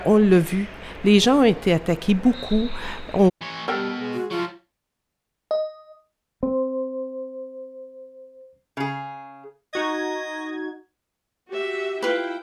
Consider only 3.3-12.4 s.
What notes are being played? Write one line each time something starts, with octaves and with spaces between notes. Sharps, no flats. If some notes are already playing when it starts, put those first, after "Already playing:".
E3 C#5
B2 G3 A4 A#4 G5
G#3
F#4
F3 F#3 F4
D#5
C4 C5
C#3 G#4
D#4 F#4 D#5 G#6
F#4 G4 E5
E4 F4 B4 G5